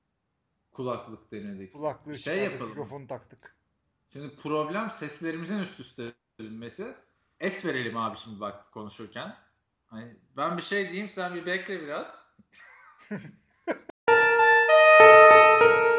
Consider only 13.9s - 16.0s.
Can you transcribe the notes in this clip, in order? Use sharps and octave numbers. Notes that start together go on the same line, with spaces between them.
A#4 A5
A5
D#5
A4
A4
A#4